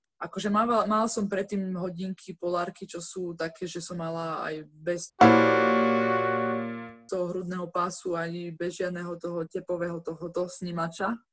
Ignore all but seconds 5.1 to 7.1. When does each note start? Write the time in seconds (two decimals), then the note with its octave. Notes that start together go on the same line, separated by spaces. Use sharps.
5.21 A#2 F3 E4 F#4 G4 C#5 D5 F#5